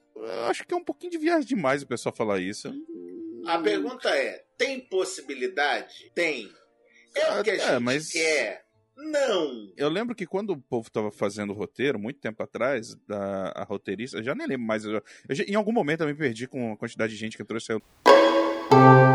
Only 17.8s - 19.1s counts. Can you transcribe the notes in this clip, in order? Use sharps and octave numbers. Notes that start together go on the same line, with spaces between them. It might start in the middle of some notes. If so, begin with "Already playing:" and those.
E4 C5 C#5
C3 G4 A4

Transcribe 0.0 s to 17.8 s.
eu acho que é um pouquinho de viagem demais o pessoal falar isso. A pergunta é: tem possibilidade? Tem. É o que a É, gente mas- quer? Não. Eu lembro que quando o povo tava fazendo o roteiro, muito tempo atrás, da, a roteirista, eu já nem lembro mais, eu, eu em algum momento eu me perdi com a quantidade de gente que entrou e saiu